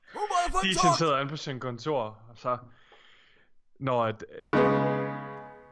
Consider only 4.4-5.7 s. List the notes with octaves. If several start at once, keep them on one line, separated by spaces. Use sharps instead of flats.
C#3 G#3 B3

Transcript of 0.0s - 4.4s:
Who motherfucking talked? sidder inde på sin kontor, og så... Når at